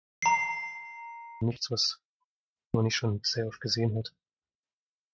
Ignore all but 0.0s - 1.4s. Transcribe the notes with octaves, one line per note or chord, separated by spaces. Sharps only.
A#5 C7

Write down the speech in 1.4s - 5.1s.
nichts, was man nicht schon sehr oft gesehen hat.